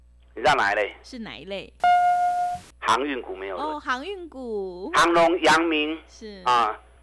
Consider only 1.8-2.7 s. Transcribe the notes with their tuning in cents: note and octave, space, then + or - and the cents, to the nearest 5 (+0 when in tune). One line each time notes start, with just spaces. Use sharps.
F5 +35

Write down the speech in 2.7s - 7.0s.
航运股没有哦，航运股，航龙、阳明是啊，